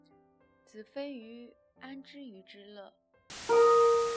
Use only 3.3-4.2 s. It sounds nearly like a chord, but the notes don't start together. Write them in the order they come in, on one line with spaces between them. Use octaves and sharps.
A#4 D#6 A#5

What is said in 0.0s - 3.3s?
：“子非鱼，安知鱼之乐？